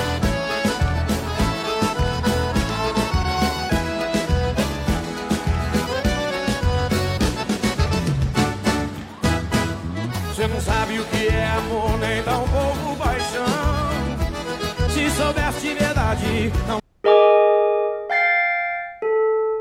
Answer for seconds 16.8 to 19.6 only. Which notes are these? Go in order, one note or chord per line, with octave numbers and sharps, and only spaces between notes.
G#4 A#4 D#5 G#5 D6
F5 G5 A6 C7
A4